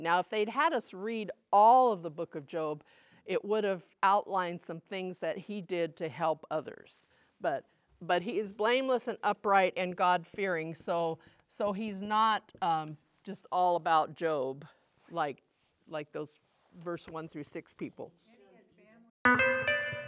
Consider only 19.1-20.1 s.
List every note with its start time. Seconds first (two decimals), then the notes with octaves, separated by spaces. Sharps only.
19.25 B3
19.39 C5
19.68 D5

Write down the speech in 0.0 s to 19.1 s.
Now, if they'd had us read all of the book of Job, it would have outlined some things that he did to help others. But but he is blameless and upright and God fearing. So so he's not um, just all about Job, like like those verse 1 through 6 people.